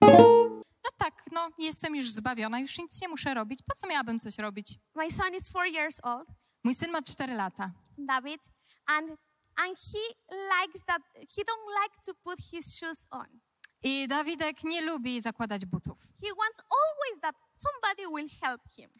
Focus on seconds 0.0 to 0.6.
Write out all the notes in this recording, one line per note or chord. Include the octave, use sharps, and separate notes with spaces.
G#4
C#5
F4
A#4